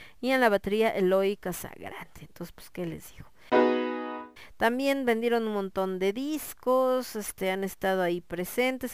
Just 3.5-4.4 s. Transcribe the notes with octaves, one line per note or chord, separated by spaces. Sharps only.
B3 D#4 F#4 G#4 B4